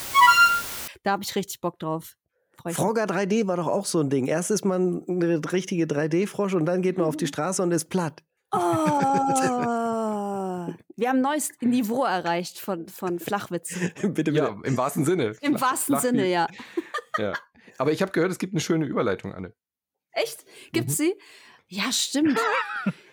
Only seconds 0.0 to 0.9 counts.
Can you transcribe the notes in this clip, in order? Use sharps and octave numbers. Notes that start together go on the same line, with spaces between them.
C#6
B5
F6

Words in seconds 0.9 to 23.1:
Da habe ich richtig Bock drauf. Frogger 3D war doch auch so ein Ding. Erst ist man eine richtige 3D-Frosch und dann geht man auf die mhm. Straße und ist platt. Oh, wir haben ein neues Niveau erreicht von, von Flachwitzen. bitte, bitte. Ja, im wahrsten Sinne. Im wahrsten Sinne, ja. ja. Aber ich habe gehört, es gibt eine schöne Überleitung, Anne. Echt? Gibt's mhm. sie? Ja, stimmt.